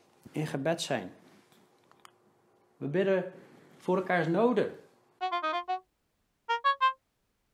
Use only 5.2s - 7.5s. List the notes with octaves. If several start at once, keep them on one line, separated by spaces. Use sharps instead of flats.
F#4
F4
D#4
F4
F#4
A#4
C#5
C5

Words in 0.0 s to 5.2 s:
in gebed zijn. We bidden voor elkaars noden.